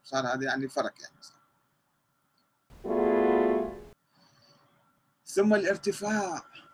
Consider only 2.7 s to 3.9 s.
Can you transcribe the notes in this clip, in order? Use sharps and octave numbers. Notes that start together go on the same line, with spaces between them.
G3 A3 B3 F4 F#4 G#4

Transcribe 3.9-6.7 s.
ثم الارتفاع